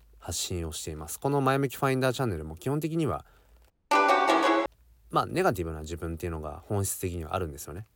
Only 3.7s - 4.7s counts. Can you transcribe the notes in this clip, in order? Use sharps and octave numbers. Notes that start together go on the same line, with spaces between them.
D4 G4 B4
C#4 F#4 G4
D#3 E3 G#3 C#4
E4 G#4 B4 C#5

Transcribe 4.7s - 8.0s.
まあネガティブな自分っていうのが本質的にはあるんですよね。